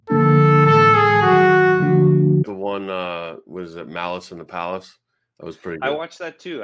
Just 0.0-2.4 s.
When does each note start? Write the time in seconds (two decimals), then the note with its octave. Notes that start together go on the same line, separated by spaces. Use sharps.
0.10 G2 D3 F3 A#3 D4 A4
0.66 A2 E3 G#3 A4
0.95 G#4
1.22 G2 D#3 F#3 F#4
1.79 D3 F3 A3 D4 F#4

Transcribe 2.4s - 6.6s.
the one. Uh, was it Malice in the Palace? That was pretty. good. I watched that too.